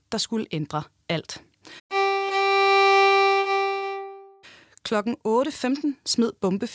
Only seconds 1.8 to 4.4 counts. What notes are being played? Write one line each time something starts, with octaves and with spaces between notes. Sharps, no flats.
G4
G4
G4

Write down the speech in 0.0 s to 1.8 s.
der skulle ændre alt.